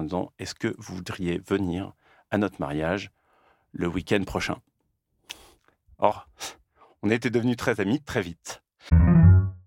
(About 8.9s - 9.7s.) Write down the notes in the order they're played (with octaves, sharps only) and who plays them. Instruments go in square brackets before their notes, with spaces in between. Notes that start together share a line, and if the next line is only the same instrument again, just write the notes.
[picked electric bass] E2
F2
F3
E3
F#2